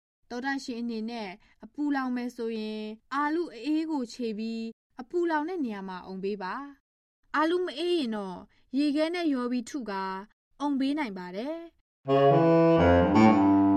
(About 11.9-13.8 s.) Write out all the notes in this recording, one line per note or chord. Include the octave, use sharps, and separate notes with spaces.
C#3
E3
F2
G2
A2
G2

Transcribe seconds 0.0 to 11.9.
တောတာရှင်အနေနဲ့အပူလောင်မယ်ဆိုရင်အာလူအေးကိုခြေပြီးအပူလောင်တဲ့နေရာမှာအုံပေးပါ။အာလူမအေးရင်တော့ရေခဲနဲ့ရောပြီးထုကအုံပေးနိုင်ပါတယ်။